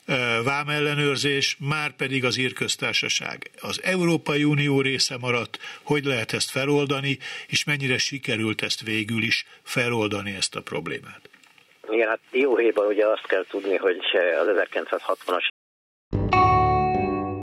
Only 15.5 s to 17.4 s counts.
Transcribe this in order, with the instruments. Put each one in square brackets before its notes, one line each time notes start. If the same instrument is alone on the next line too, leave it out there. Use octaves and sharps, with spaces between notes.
[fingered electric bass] A1 G2 G3
[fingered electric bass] D2 A2 [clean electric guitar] F#4
[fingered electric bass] G2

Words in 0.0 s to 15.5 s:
vámellenőrzés, már pedig az írköztársaság az Európai Unió része maradt, hogy lehet ezt feloldani, és mennyire sikerült ezt végül is feloldani ezt a problémát. Igen, hát dióhéjban ugye azt kell tudni, hogy az 1960-as